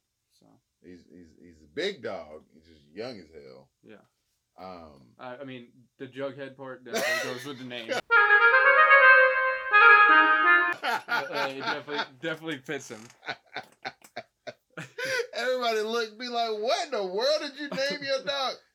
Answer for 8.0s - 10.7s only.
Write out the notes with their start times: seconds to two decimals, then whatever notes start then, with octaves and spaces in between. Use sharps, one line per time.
8.11 A#4
8.16 G#4
8.29 G#4
8.40 A#4
8.53 C5
8.65 C#5
8.77 D#5
8.90 C#5
9.01 C5
9.73 G#4
9.81 A#4
9.89 G#4
10.10 D#4
10.45 F4